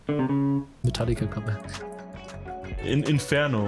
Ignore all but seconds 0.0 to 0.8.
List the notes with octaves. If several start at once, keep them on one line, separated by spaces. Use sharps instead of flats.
D3
C3
C#3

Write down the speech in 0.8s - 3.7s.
Metallica-Cover. In Inferno,